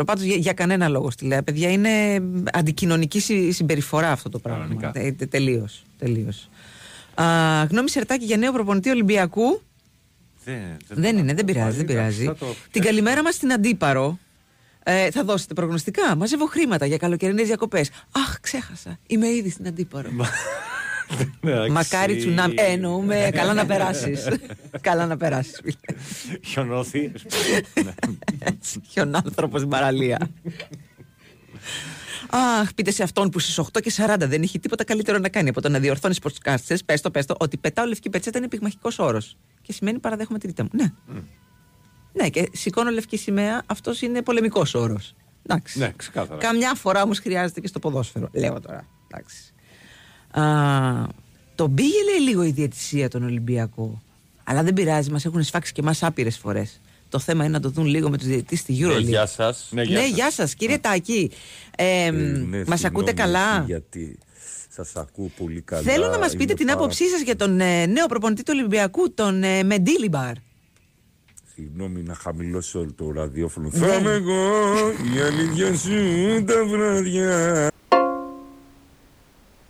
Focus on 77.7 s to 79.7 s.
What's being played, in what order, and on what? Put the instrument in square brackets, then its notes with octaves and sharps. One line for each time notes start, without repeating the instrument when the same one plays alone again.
[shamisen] C#4 F4 C5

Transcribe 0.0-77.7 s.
Πάντως για, για κανένα λόγο στη Λέα, παιδιά, είναι αντικοινωνική συ- συμπεριφορά αυτό το πράγμα. Τελείως. Τελείως. Α, γνώμη Σερτάκη για νέο προπονητή Ολυμπιακού. Δεν, Δεν είναι, δεν πειράζει. Δεν πειράζει. θα το Την καλημέρα μας στην Αντίπαρο. Ε, θα δώσετε προγνωστικά. Μαζεύω χρήματα για καλοκαιρινές διακοπές. Αχ, ξέχασα. Είμαι ήδη στην Αντίπαρο. Μακάρι τσουνάμι. Ε, εννοούμε καλά να περάσεις. καλά να περάσεις. Χιονόθη. Χιονάνθρωπος στην παραλία. Αχ, πείτε σε αυτόν που στις 8 και 40 δεν έχει τίποτα καλύτερο να κάνει από το να διορθώνει προσκάστε. Πες το, πες το, ότι πετάω λευκή πετσέτα είναι πυγμαχικός όρος. Και σημαίνει παραδέχομαι τη ρήτα μου. Ναι. Ναι, και σηκώνω λευκή σημαία, αυτός είναι πολεμικός όρος. Εντάξει. Ναι, ξεκάθαρα. Καμιά φορά όμως χρειάζεται και στο ποδόσφαιρο. Λέω τώρα. Εντάξει. Α, τον πήγε λέει λίγο η διαιτησία τον Ολυμπιακό. Αλλά δεν πειράζει, μας έχουν σφάξει και εμάς άπειρες φορές. Το θέμα είναι να το δουν λίγο με τους διαιτητές στη Ναι, EuroLeague. γεια σας. Ναι, γεια σας, κύριε Τάκη. Ε, ναι, μας συγγνώμη, ακούτε καλά; Γιατί σας ακούω πολύ καλά. Θέλω να μας πείτε Είναι την πάρα- άποψή σας για τον ε, νέο προπονητή του Ολυμπιακού, τον ε, Μεντίλιμπαρ. Συγγνώμη να χαμηλώσω όλο το ραδιόφωνο. Ναι. Θα είμαι εγώ η αλήθεια σου τα βράδια.